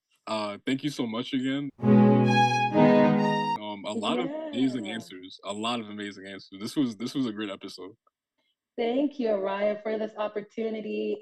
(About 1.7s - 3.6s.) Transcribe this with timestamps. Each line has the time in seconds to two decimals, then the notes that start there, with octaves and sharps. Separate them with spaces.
1.81 B2 G#3 C#4
2.27 G#5
2.74 D#3 G#3 B3 D#4
3.20 A#5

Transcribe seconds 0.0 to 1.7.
Uh, thank you so much again.